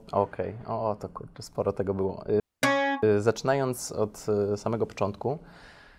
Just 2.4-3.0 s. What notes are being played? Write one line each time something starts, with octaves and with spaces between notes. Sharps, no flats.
C#4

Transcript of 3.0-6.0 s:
Y, Zaczynając od y, samego początku,